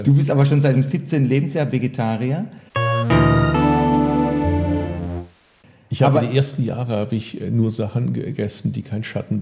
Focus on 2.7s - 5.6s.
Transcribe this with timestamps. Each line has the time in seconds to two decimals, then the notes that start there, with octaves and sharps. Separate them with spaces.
2.76 A#2 C#5
3.10 D2 E3 D#5 F6 A#6
3.54 B3 D4 A4
4.44 F2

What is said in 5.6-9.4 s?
ich habe aber- die ersten Jahre habe ich äh, nur Sachen gegessen, die keinen Schatten